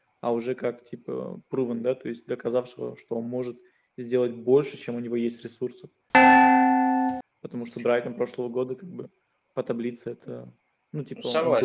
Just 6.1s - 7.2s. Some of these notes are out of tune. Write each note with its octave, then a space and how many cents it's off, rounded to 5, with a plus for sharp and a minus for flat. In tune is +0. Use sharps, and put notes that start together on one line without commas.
C4 +0 F#5 +0 A5 -10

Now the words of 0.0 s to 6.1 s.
а уже как типа proven, да, то есть доказавшего, что он может сделать больше, чем у него есть ресурсов.